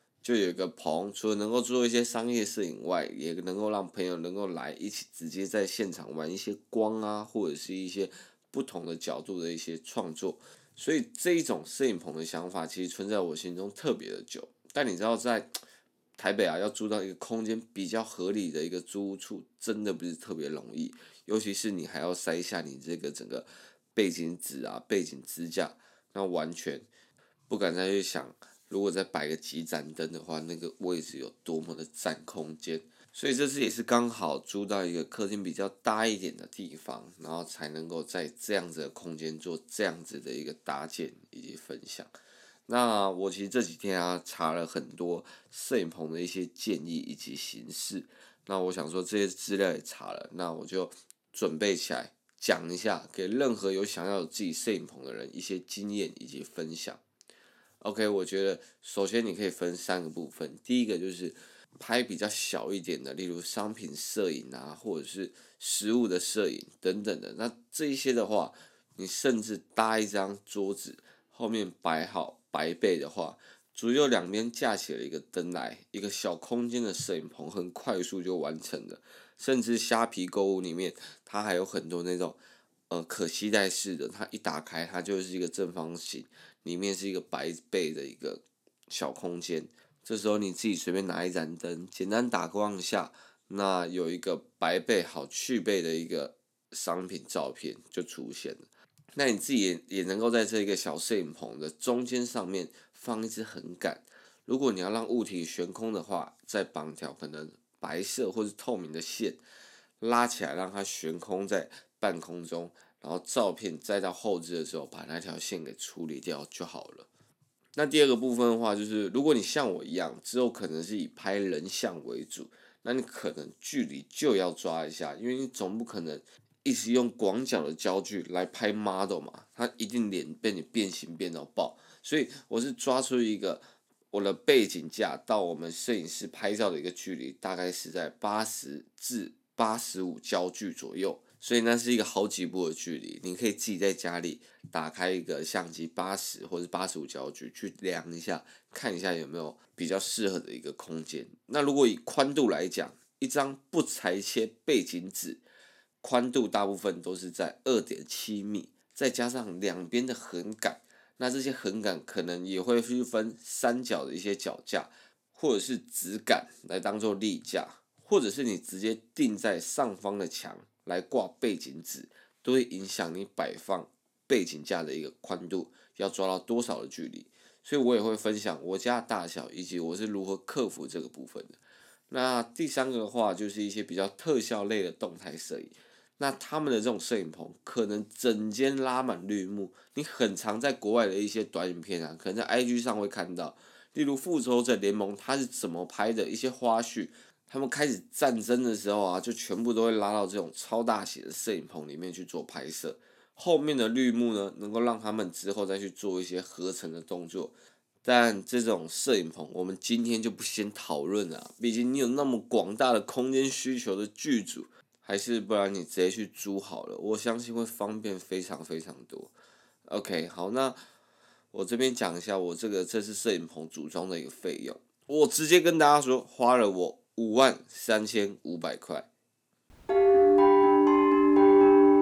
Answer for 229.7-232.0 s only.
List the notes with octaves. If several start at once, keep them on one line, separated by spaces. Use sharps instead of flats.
G4 F5 A5
D4
G4 G5 B5
D4
G4 A5 C6
D4
G4 G5 B5
D4
G4